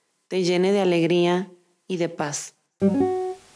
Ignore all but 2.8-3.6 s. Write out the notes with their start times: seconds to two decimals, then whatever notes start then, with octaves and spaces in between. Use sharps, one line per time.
2.82 G3
2.88 F#3
2.94 C#4
3.00 F#4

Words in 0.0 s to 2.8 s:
te llene de alegría y de paz.